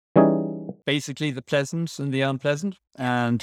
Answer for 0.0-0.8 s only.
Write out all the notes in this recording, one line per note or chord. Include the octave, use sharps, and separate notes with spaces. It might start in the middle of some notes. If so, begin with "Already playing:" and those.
E3 G3 C#4 D#4 G#4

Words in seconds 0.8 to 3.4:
Basically, the pleasant and the unpleasant. And